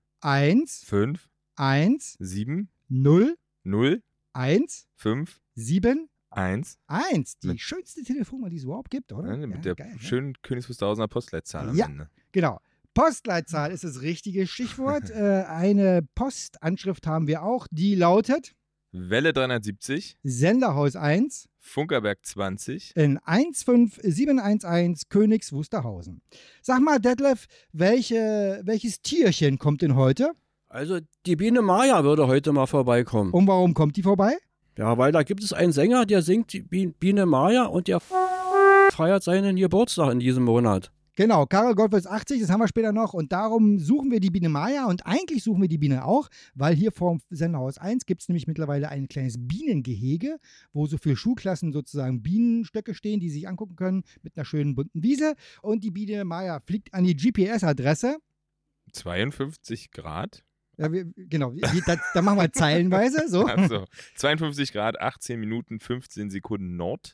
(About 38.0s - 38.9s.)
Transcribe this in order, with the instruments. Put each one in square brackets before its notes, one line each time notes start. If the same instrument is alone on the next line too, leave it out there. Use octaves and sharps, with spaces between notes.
[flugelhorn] F#4
G4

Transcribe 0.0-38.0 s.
1 5, 1 7, 0 0, 1 5, 7 1. 1. Die Mit- schönste Telefonnummer, die es überhaupt gibt, oder? Ne, mit Ja, der geil, ne? schönen Königs Wusterhausener Postleitzahl am Ja. Ende. Genau. Postleitzahl ist das richtige Stichwort. äh, eine Postanschrift haben wir auch, die lautet Welle 370, Senderhaus 1 Funkerberg 20. in 15711 Königs Wusterhausen. Sag mal, Detlef, welche, welches Tierchen kommt denn heute? Also die Biene Maya würde heute mal vorbeikommen. Und warum kommt die vorbei? Ja, weil da gibt es einen Sänger, der singt die Bi- Biene Maya und der